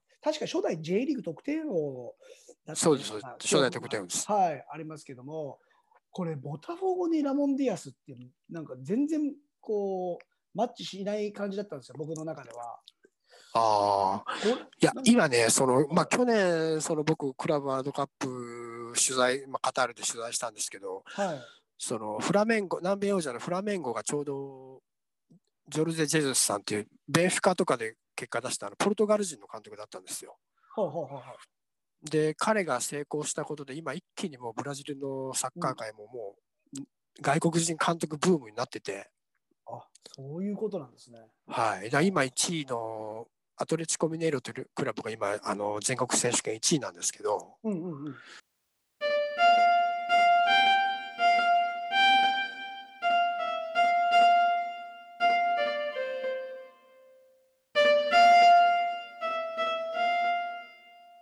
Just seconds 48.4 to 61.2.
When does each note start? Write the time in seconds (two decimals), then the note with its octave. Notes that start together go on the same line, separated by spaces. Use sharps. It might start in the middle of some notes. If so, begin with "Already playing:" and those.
49.02 D5
49.38 F5
50.10 F5
50.47 G5
51.20 F5
51.93 G5
53.02 F5
53.39 E5
53.75 F5
54.12 F5
55.21 F5
55.57 D5
55.93 C5
57.76 D5
58.12 F5
59.22 E5
59.58 E5
59.94 F5